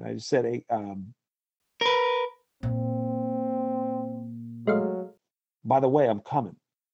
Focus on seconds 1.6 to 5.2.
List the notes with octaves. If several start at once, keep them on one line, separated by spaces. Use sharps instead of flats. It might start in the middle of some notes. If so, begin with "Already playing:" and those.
A#4 B4
A#2 C4
F#3 G#3 A3 F5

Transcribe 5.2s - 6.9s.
by the way, I'm coming.